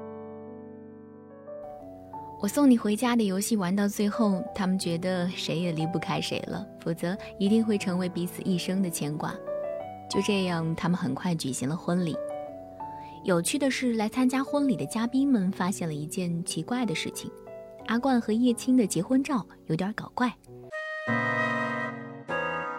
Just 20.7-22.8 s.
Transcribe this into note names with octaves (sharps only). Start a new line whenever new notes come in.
D#5
A#2 C#3 A#3 B3 C5 E5
E2 B3 C#4 D#4 C5 C#5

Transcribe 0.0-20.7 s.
我送你回家的游戏玩到最后，他们觉得谁也离不开谁了，否则一定会成为彼此一生的牵挂。就这样，他们很快举行了婚礼。有趣的是，来参加婚礼的嘉宾们发现了一件奇怪的事情：阿冠和叶青的结婚照有点搞怪。